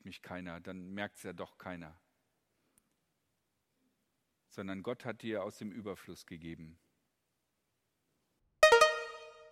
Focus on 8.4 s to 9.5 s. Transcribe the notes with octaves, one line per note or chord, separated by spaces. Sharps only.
D#5
A#4
D#5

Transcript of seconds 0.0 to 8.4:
mich keiner, dann merkt es ja doch keiner. Sondern Gott hat dir aus dem Überfluss gegeben.